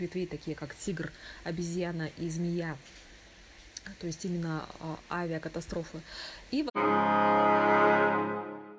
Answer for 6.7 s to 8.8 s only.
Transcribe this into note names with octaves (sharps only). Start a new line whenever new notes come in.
G#2 C#3 F3 G#3